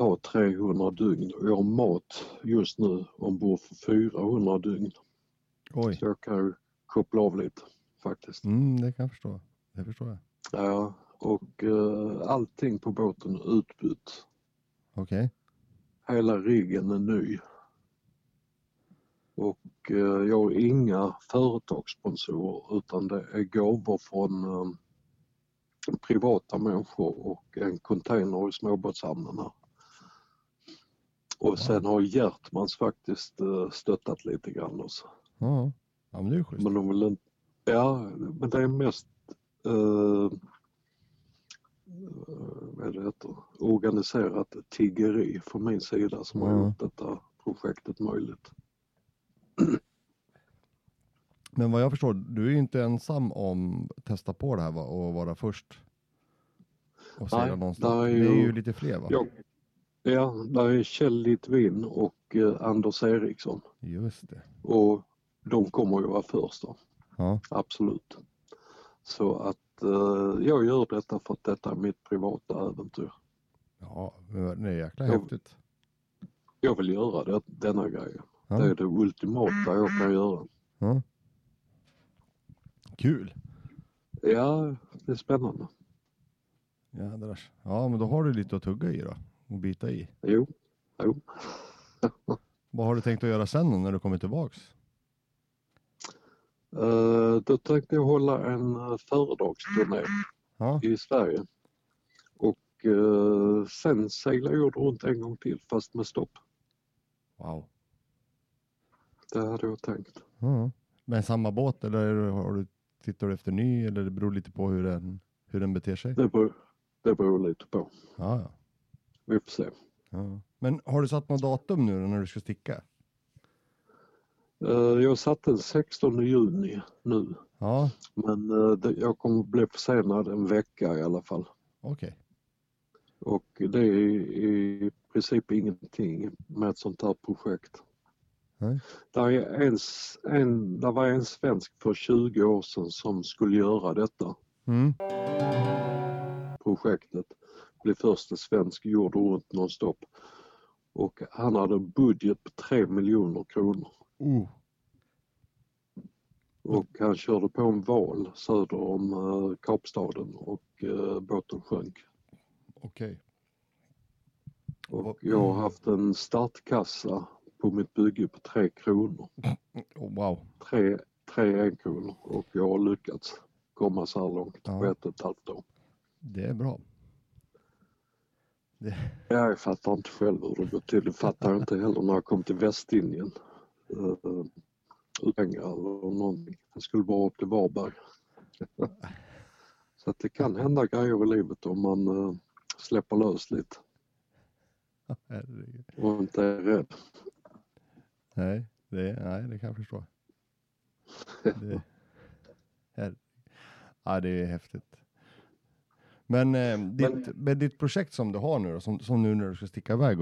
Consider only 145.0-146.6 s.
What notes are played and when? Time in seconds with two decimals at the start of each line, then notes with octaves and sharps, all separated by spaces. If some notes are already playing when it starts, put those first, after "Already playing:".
Already playing: G3
145.10 B2
145.27 D3
145.40 C#3
145.52 B2
145.64 C#3
145.80 F#3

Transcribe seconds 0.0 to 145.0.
ta 300 dygn och jag har mat just nu ombord för 400 dygn. Oj. Så jag kan ju koppla av lite faktiskt. Mm, det kan jag förstå. Det förstår jag. Ja, och eh, allting på båten är utbytt. Okej. Hela riggen är ny. Och eh, jag har inga företagssponsorer utan det är gåvor från eh, privata människor och en container i småbåtshamnen här. Och sen har Hjärtmans faktiskt eh, stöttat lite grann också. Ja. ja, men det är schysst. Men de vill inte... Ja, men det är mest eh, vad är det heter? organiserat tiggeri från min sida som har Mm. gjort detta projektet möjligt. Men vad jag förstår, du är ju inte ensam om att testa på det här va? och vara först. Och Nej, någonstans. där är Det är ju- ju lite fler va? Ja, ja där är Kjell Litvin och eh, Anders Eriksson Just det. och de kommer ju vara först då, Ja, absolut. Så att eh, jag gör detta för att detta är mitt privata äventyr. ja det är jäkla Ja. häftigt. Jag vill göra det, denna grejen. Ja. Det är det ultimata jag kan göra. Ja. Kul. Ja, det är spännande. Jädrars. Ja, men då har du lite att tugga i då och bita i. Jo, jo. Vad har du tänkt att göra sen när du kommer tillbaks? Eh, då tänkte jag hålla en uh, föredragsturné Ja, i Sverige. Och eh, sen segla jorden runt en gång till fast med stopp. wow. Det hade jag tänkt. Ja. Men samma båt eller har du, tittar du efter ny eller det beror lite på hur den, hur den beter sig? Det beror, det beror lite på. Ja, ja. Vi får se. ja. Men har du satt något datum nu när du ska sticka? Eh, jag satte den 16 juni nu Ja, men eh, jag kommer bli försenad en vecka i alla fall. okej. Och det är i princip ingenting med ett sånt här projekt. Nej. Där, är en, en, där var en svensk för 20 år sedan som skulle göra detta Mm.